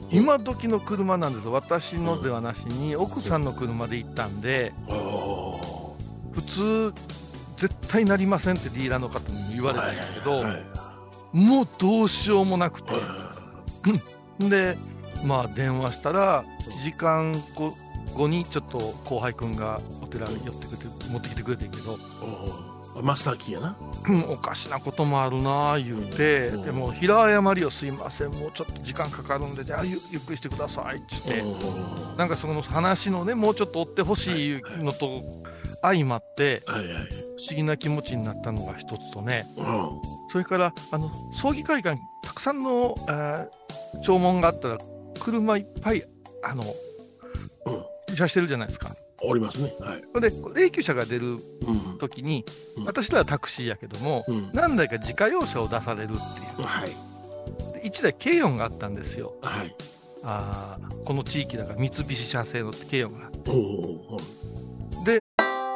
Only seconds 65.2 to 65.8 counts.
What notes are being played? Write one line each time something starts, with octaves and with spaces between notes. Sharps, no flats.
C4 G4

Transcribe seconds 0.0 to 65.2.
今時の車なんです私のではなしに、奥さんの車で行ったんで、ああ。普通、絶対なりませんってディーラーの方にも言われたんだけど、はい。もうどうしようもなくて、はで、まあ電話したら、1時間後 後にちょっと後輩くんがお寺に寄ってくれて、持ってきてくれてんけど、マスターキーやな。うんおかしなこともあるなあ言うて、うんでも平謝りをすいません、もうちょっと時間かかるんで、じゃあゆゆっくりしてくださいって言って、おなんかその話のね、もうちょっと追ってほしい。のと相まって、ーはいはい。不思議な気持ちになったのが一つとね、うん。それから、あの、葬儀会館にたくさんの、えー弔問があったら、車いっぱい、あの、駐車してるじゃないですか。おりますね。はい。で、霊柩車が出るうん。時にうん、私らはタクシーやけども、うん。何台か自家用車を出されるっていう。はい。で1台軽音があったんですよ。はい。あーこの地域だから三菱社製の軽音があっおお。て。